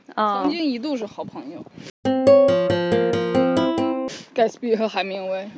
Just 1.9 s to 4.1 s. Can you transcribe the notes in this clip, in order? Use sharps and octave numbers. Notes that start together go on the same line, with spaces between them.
C4
C#5
F3
F3
A#3
F3
C4
E4
C4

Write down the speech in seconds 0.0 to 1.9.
啊、曾经一度是好朋友，